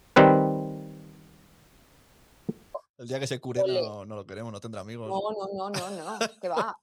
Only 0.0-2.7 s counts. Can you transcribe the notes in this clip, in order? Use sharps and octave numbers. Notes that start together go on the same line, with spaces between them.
D#3 G3 C4 B4